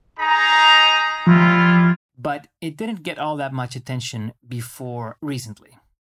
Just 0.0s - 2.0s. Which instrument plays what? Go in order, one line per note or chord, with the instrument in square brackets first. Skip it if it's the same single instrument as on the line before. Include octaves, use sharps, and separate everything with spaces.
[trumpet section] D#4 G#4 A#5
[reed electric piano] F3 [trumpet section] G3 E4 F4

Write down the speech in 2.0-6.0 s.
but it didn't get all that much attention before recently.